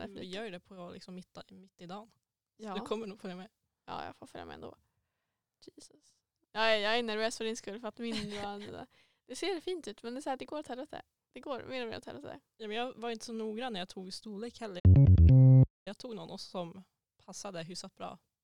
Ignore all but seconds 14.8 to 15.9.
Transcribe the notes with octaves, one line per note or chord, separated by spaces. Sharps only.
F#2
C#3
F#2
E2
C3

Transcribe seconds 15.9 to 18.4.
Jag tog någon som passade hyfsat bra.